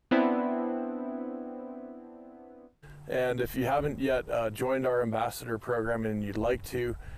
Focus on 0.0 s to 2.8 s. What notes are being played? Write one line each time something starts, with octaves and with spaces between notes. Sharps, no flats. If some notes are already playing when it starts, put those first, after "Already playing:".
B3 C4 D4 E4